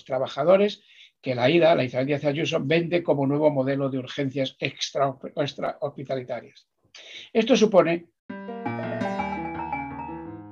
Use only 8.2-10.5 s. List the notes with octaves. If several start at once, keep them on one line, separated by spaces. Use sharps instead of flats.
G3
A#3
A#2 G#5
E5
B1
E5
G3 G5
D#2 G#5
G#5
E3
G#5
D#2 A#5
C#3 G#5
D#2
A#5
E3
G#2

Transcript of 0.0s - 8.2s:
trabajadores que la IDA, la Isabel Díaz Ayuso, vende como nuevo modelo de urgencias extra, hospitalitarias. Esto supone